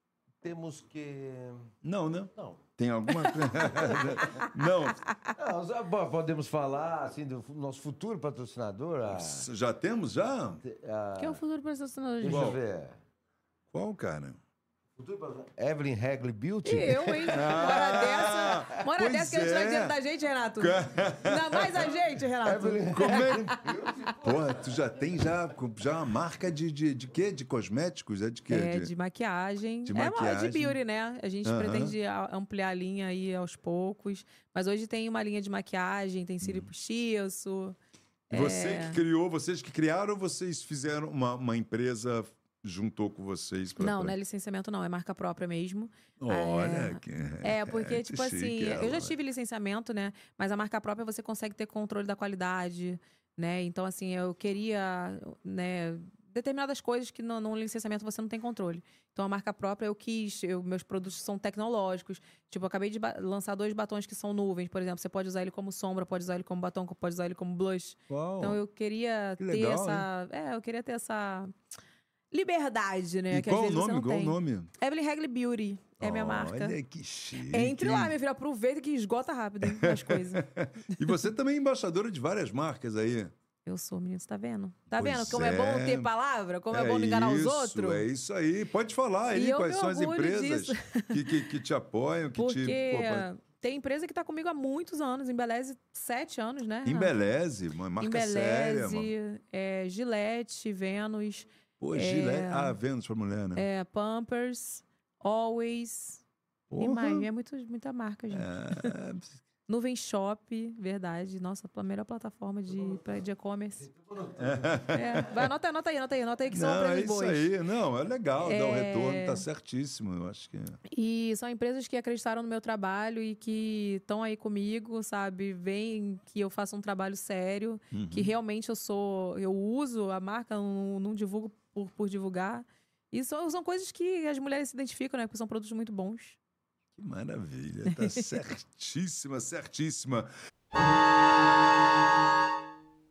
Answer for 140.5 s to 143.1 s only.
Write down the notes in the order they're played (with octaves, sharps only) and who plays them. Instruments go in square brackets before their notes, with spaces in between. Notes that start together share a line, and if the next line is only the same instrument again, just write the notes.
[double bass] D#3 [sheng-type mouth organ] G#4 F#6 [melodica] C#5 A#5 [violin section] A5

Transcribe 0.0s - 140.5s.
temos que. Não, né? Não. Tem alguma Não. Não, po- podemos falar assim do nosso futuro patrocinador. a- Já temos já? a- Que é o futuro patrocinador, gente? Deixa eu ver. Qual, cara? Evelyn Hagley Beauty. E eu, hein? Uma hora dessa. Pois dessa que a gente vai é. dinheiro da gente, Renato. Ainda mais a gente, Renato. Evelyn Como é? Porra, tu já tem já, já uma marca de, de, de quê? De cosméticos? É de quê? É, de maquiagem. de É uma maquiagem. de beauty, né? A gente Aham. pretende a- ampliar a linha aí aos poucos. Mas hoje tem uma linha de maquiagem, tem Hum. cílio postiço. Você É. que criou, vocês que criaram ou vocês fizeram uma, uma empresa juntou com vocês? Pra, Não, pra- não é licenciamento, não. É marca própria mesmo. Olha, É. que... É, porque, tipo chique assim, ela. eu já tive licenciamento, né? Mas a marca própria você consegue ter controle da qualidade, né? Então, assim, eu queria, né? Determinadas coisas que no, no licenciamento você não tem controle. Então, a marca própria eu quis, eu- meus produtos são tecnológicos. Tipo, eu acabei de lançar dois batons que são nuvens, por exemplo. Você pode usar ele como sombra, pode usar ele como batom, pode usar ele como blush. Uau. Então, eu queria Que ter legal, essa. É, eu queria ter essa liberdade, né? E que qual o nome? Qual o nome? Evelyn Hagley Beauty é a minha marca. Olha que chique. Entre lá, minha filha, aproveita que esgota rápido hein, as coisas. E você também é embaixadora de várias marcas aí. Eu sou, menino, você tá vendo? Tá Pois vendo como é. é. bom ter palavra? Como é, bom não enganar os isso, outros? É isso aí. Pode falar aí E quais são as empresas que, que, que te apoiam, que Porque te. pô, tem empresa que tá comigo há muitos anos, embeleze sete anos, né? Embeleze, uma marca séria. Mano. Embeleze, é, Gillette, Vênus, Pô, Gillette. Ah, Vênus pra mulher, né? é, Pampers, Always. E Porra. mais, é muito, muita marca, gente. É, Nuvem Shop, verdade. Nossa, a melhor plataforma de, pra- de e-commerce. É, vai, anota, anota aí, anota aí, anota aí que são não, é empresas isso boas. aí. Não, é legal dar o É. retorno, tá certíssimo. Eu acho que. E são empresas que acreditaram no meu trabalho e que estão aí comigo, sabe? Veem que eu faço um trabalho sério, Uhum. que realmente eu sou. Eu uso a marca, não, não divulgo por, por divulgar. E são, são coisas que as mulheres se identificam, né? Porque são produtos muito bons. Que maravilha, tá certíssima, certíssima.